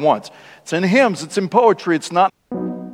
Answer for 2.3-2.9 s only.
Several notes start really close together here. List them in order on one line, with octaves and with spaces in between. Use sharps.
B3 F#3 D#4